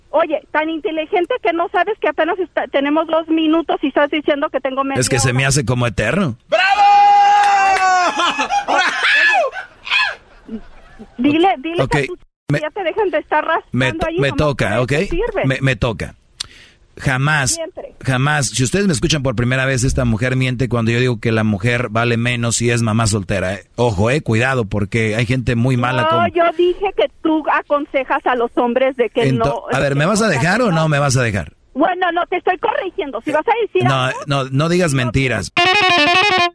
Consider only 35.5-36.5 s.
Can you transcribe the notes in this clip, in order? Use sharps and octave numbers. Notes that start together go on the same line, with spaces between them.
F4
F#4
G#4
F#4
F4
D4
F4
F#4
G#4
F#4
F4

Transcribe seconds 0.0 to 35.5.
Oye, tan inteligente que no sabes que apenas está- tenemos dos minutos y estás diciendo que tengo media Es que se me hace como eterno. Dile, dile Ok, que me- ya te dejan de estar Me, raspando to- ahí, me toca, ¿ok? Me, me toca. Jamás, Siempre. jamás, si ustedes me escuchan por primera vez, esta mujer miente cuando yo digo que la mujer vale menos si es mamá soltera. eh. Ojo, eh, cuidado, porque hay gente muy mala No, yo dije que tú aconsejas a los hombres de que Ento- no... a ver, ¿me vas a dejar o no me vas a dejar? Bueno, no, te estoy corrigiendo. Si vas a decir No, algo, no, no digas mentiras.